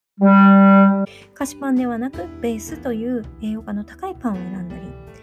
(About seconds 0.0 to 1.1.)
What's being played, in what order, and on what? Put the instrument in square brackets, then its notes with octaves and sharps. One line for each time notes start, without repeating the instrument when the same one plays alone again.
[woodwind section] G3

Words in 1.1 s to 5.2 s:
菓子パンではなくベースという栄養価の高いパンを選んだり